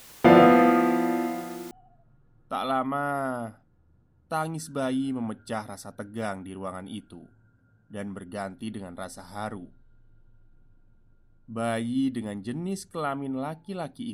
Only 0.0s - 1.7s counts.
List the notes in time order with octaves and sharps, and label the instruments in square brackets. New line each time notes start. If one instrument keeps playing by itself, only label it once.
[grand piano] F3 B3 E4 D5 F5